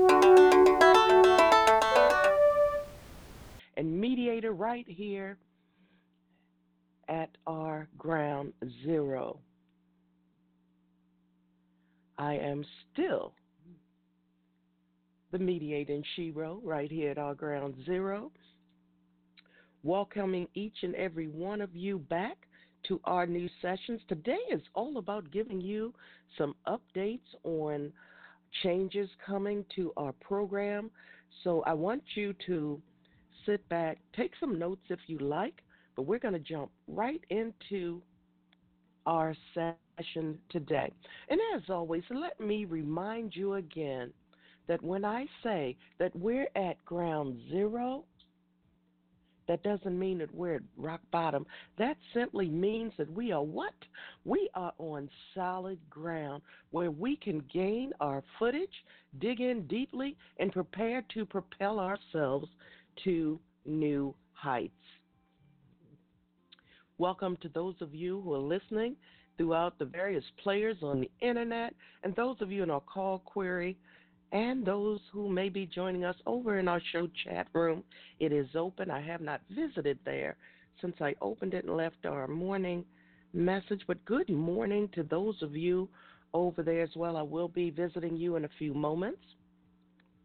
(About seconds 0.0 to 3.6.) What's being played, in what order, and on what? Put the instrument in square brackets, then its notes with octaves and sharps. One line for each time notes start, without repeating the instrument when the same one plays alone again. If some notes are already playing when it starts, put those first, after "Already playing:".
Already playing: [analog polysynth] F#4
[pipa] D3
G3
D4
D3
D3
E4
A4
A3
A3
E4
A4
A3
A3
[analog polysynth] C5
[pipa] B3 [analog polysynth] D5
[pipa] F#4
G3